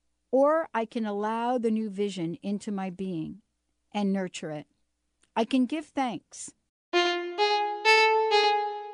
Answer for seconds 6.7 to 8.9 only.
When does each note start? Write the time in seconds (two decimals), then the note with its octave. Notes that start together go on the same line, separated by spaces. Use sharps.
6.94 F4
7.39 G#4
7.86 A4
8.31 G#4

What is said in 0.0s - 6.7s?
or I can allow the new vision into my being and nurture it. I can give thanks.